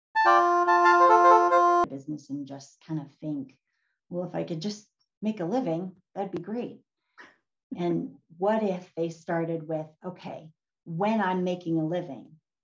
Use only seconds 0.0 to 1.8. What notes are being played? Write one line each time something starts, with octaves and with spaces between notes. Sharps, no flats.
A5
F4 D5 G5
F4 A5
F5 A5
C5
F4 A4
C5
A4
F4 C5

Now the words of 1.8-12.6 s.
business and just kind of think, well, if I could just make a living, that'd be great. And what if they started with, okay, when I'm making a living,